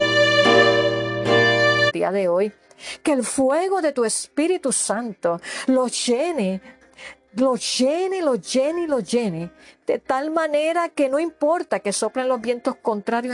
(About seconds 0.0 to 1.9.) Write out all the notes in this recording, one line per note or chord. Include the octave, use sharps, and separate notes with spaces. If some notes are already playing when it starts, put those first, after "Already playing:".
Already playing: A#2 G3 E4 G4 D5
A#2 G3 A#3 E4 G4
A#2 G3 A#3 E4 G4 D5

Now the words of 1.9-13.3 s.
día de hoy. Que el fuego de tu Espíritu Santo los llene, los llene, los llene y los llene, de tal manera que no importa que soplen los vientos contrarios